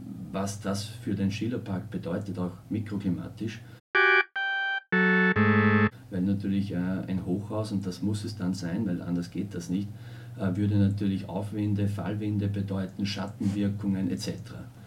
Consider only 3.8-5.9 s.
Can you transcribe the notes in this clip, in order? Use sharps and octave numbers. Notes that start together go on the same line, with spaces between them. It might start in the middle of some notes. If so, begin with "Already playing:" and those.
F#4 G4 G#5 D6
G5
F#3 A4
G#2 A3